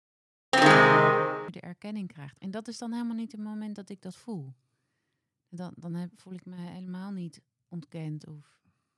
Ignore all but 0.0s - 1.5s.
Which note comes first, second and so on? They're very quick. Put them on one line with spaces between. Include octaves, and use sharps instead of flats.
C4 F3 D#3 G#3 C3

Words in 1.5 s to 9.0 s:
de erkenning krijgt. En dat is dan helemaal niet het moment dat ik dat voel. Dan, dan heb, voel ik me helemaal niet ontkend. Of...